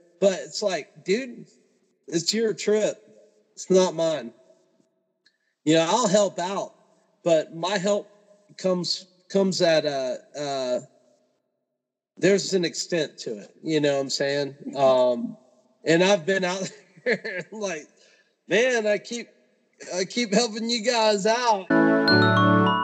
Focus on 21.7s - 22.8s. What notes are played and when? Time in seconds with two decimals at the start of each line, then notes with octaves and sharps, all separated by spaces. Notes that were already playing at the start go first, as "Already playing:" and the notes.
Already playing: E3 A3 C#4 E4 F#6 A6
22.07 A2 F#3 A3 D4 F#6
22.22 E6
22.37 C#6
22.67 B5